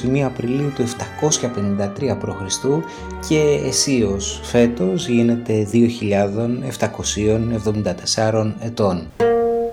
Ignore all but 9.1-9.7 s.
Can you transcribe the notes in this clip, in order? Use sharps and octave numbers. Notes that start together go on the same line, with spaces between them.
A#3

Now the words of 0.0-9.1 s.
21 Απριλίου του 753 π.Χ. και εσείως φέτος γίνεται 2000 774 ετών.